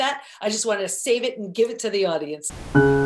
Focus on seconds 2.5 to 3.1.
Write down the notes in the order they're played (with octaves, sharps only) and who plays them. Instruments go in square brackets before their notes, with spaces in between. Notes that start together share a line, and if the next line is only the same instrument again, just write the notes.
[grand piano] C#3 F#6